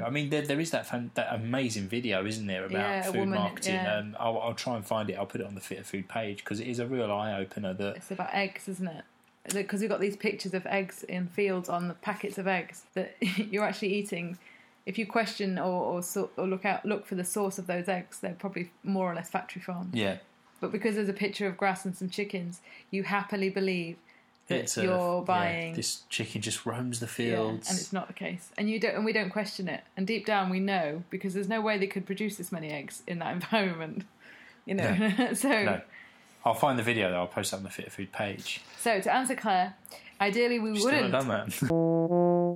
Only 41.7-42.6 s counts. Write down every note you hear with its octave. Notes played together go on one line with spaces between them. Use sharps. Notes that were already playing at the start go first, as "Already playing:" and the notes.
Already playing: E3
F3